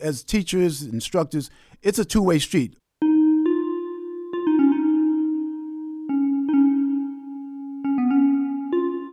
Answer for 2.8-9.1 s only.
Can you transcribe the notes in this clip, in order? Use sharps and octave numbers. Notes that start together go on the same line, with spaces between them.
D#4
F4
F4
D#4
C#4
D#4
C#4
D#4
C#4
C#4
B3
C#4
F4